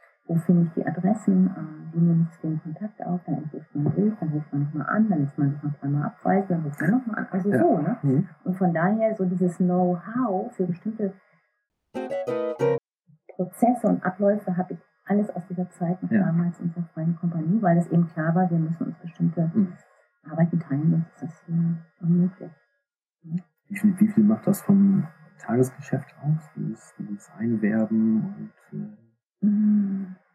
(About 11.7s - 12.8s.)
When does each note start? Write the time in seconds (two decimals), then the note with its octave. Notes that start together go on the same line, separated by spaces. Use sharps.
11.94 A3 C4 F#4 G#4
12.10 C#5 E5 F#5
12.27 A3 E4 A#4 B4 D#5
12.59 C#3 F3 C4 A#4 B4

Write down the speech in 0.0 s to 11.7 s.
Wo finde ich die Adressen? Äh, wie nehme ich den Kontakt auf? Dann entwirft man einen Brief, dann ruft man nochmal an, dann lässt man sich noch dreimal abweisen, dann ruft man nochmal an. Also ja. so, ne? Mhm. Und von daher, so dieses Know-how für bestimmte